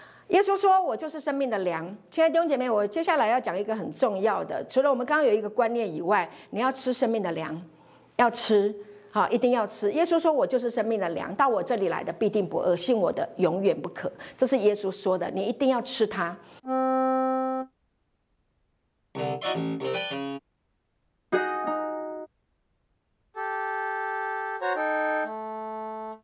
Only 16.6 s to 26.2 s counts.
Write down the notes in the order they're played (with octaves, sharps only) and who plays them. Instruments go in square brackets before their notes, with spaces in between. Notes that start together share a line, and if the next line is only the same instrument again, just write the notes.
[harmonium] C4
[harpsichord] C2 D3
D#4 E4 F#4 D5 E5 C6
A1
C2 C4
B4 D5 G5 A5
C#3
[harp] D#4 F#4 G#4 D#5
D#4
[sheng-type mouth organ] G4 A4
F#4 C5 C#5 A#5
D#4 A4 G5
A3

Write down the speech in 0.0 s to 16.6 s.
耶稣说：“我就是生命的粮。”亲爱的弟兄姐妹，我接下来要讲一个很重要的，除了我们刚刚有一个观念以外，你要吃生命的粮，要吃，好，一定要吃。耶稣说：“我就是生命的粮，到我这里来的必定不饿，信我的永远不渴。”这是耶稣说的，你一定要吃它，